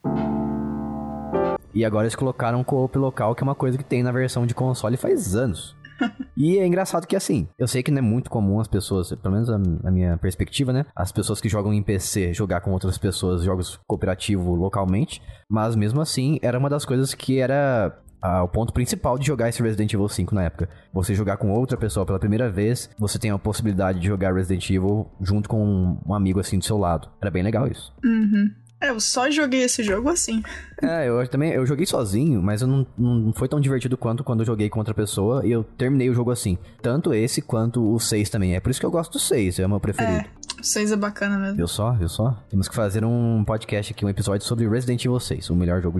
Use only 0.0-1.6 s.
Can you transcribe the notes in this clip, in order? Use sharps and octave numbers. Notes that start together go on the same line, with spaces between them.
D2 C3 F3
F3 C4 G4 D5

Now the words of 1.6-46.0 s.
E agora eles colocaram co-op local, que é uma coisa que tem na versão de console faz anos. E é engraçado que assim, eu sei que não é muito comum as pessoas, pelo menos a, a minha perspectiva, né? As pessoas que jogam em PC jogar com outras pessoas jogos cooperativo localmente, mas mesmo assim era uma das coisas que era ah, o ponto principal de jogar esse Resident Evil 5 na época. Você jogar com outra pessoa pela primeira vez, você tem a possibilidade de jogar Resident Evil junto com um, amigo assim do seu lado. Era bem legal isso. É, eu só joguei esse jogo assim. É, eu também, eu joguei sozinho, mas eu não, não foi tão divertido quanto quando eu joguei com outra pessoa e eu terminei o jogo assim. Tanto esse quanto o 6 também. É por isso que eu gosto do 6, é o meu preferido. O 6 é bacana mesmo. Viu só, viu só? Temos que fazer um podcast aqui, um episódio sobre Resident Evil 6, o melhor jogo